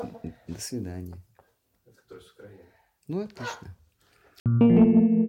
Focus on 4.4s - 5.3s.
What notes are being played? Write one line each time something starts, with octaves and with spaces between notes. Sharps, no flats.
A#2
A#3
F3
A3